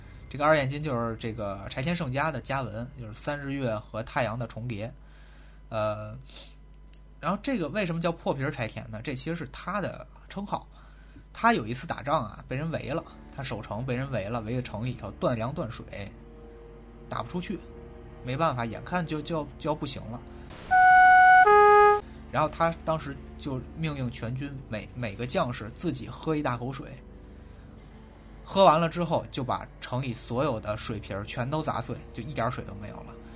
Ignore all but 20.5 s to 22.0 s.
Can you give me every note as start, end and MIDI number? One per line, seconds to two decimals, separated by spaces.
20.73 21.43 78
21.46 21.96 68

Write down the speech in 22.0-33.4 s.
然后他当时就命令全军每每个将士自己喝一大口水，喝完了之后就把城里所有的水瓶全都砸碎，就一点水都没有了，